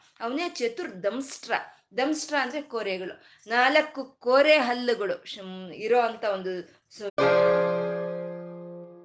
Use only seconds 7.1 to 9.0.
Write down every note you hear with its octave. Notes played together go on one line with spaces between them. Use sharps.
F3 G#4 C5 D5